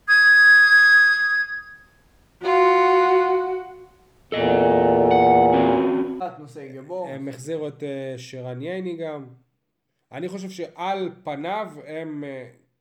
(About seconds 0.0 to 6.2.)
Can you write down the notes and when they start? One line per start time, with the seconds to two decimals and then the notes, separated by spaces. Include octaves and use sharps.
0.07 D#6 G#6
2.44 F4 F#4
4.32 E2 A#2 A4 D#5
5.11 F#5
5.54 C4 C#4 F#4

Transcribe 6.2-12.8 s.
נושאי גבור. הם החזירו את אה, שרן ייני גם. אני חושב שעל פניו הם, אה,